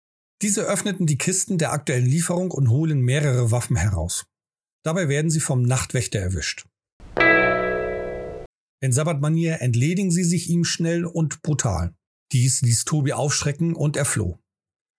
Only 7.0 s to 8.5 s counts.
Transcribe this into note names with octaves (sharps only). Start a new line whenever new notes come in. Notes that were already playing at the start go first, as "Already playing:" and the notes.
B1 E4